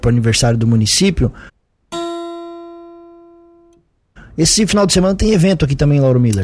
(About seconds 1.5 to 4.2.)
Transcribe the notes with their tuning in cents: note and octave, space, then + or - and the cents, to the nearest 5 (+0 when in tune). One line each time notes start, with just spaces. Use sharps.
F4 -45 A#5 +0